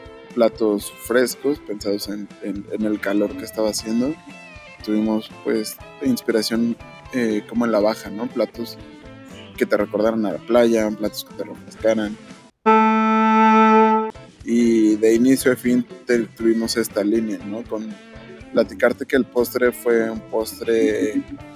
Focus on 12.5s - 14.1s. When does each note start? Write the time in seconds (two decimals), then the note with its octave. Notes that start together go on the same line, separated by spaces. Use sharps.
12.67 A3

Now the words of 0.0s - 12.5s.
platos frescos pensados en, el calor que estaba haciendo. Tuvimos pues inspiración eh, como en la baja, ¿no? Platos que te recordaran a la playa, platos que te refrescaran.